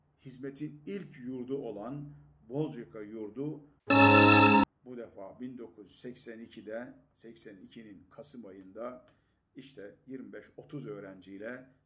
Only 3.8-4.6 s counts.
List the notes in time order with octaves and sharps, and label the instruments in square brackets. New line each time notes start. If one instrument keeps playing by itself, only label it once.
[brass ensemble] G#2 [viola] G#3 A#5 [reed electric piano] C#4 [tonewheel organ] A5 E6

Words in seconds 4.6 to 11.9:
bu defa 1982'de 82'nin Kasım ayında işte 25-30 öğrenciyle